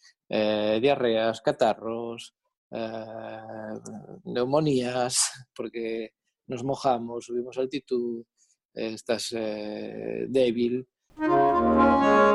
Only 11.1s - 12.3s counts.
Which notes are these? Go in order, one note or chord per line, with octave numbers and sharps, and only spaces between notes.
D#4
C#3 F4
D#2 F4
C#4 F4
G#3 C#5